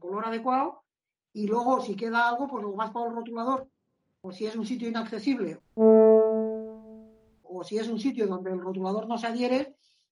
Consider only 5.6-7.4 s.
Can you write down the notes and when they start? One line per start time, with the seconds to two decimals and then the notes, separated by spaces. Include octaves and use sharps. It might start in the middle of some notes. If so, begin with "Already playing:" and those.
5.78 A3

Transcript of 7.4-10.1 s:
o si es un sitio donde el rotulador no se adhiere,